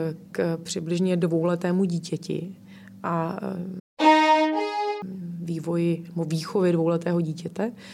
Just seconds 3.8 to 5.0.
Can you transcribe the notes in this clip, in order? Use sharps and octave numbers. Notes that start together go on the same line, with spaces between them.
D#4
G#4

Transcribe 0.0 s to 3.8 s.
k přibližně dvouletému dítěti, a